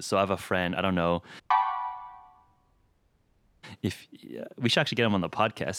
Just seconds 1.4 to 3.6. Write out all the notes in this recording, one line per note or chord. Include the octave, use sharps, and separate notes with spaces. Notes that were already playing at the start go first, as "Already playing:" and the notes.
F#5 G5 A5 B5 C#6 D6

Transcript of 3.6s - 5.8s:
if we should actually get him on the podcast.